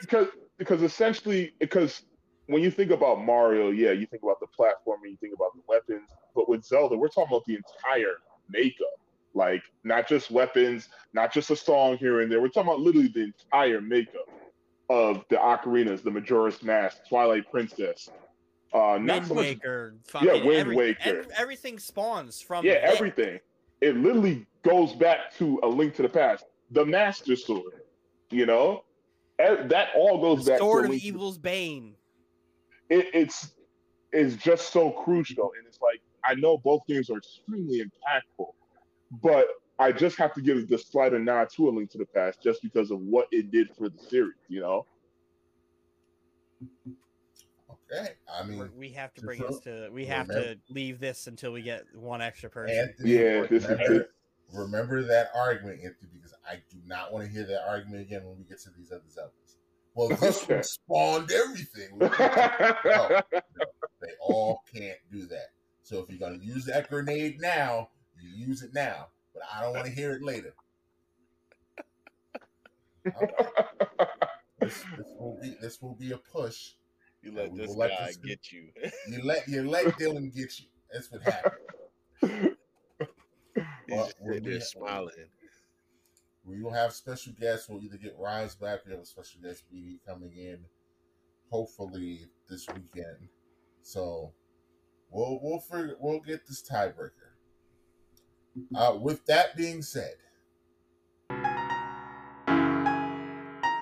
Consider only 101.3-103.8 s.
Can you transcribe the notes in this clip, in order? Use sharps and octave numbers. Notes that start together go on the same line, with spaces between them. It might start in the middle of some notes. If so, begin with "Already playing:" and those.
Already playing: C#2 B2
G#5
A#5
A#5
F#2 C#3 E3
G#5
A#5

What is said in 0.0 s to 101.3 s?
Because because essentially because when you think about Mario, yeah, you think about the platforming, you think about the weapons, but with Zelda, we're talking about the entire makeup. Like not just weapons, not just a song here and there. We're talking about literally the entire makeup of the ocarinas, the Majora's Mask, Twilight Princess. Uh, Wind so much Waker, fucking Wind every- Waker. ev- everything spawns from Yeah, everything. It literally goes back to a link to the past. The Master Sword, you know, that all goes The back Sword to of Evil's Bane. It, it's it's just so crucial, and it's like I know both games are extremely impactful, but I just have to give the slighter nod to a Link to the Past just because of what it did for the series. You know, Okay, I mean, We have to to bring pro- this to. We have to leave this until we get one extra person. Anthony, Yeah, remember, remember that argument, Anthony, because I do not want to hear that argument again when we get to these other Zeldas. Well, this Okay. one spawned everything. No, they all can't do that. So if you're going to use that grenade now, you use it now. But I don't want to hear it later. This, this will be this will be a push. You let this let guy this- get you. You let you let Dylan get you. That's what happened. Well, He's when they're smiling. We will have special guests. We'll either get Rise back. We have a special guest BD coming in. hopefully this weekend. So we'll we'll figure, we'll get this tiebreaker. Uh, with that being said,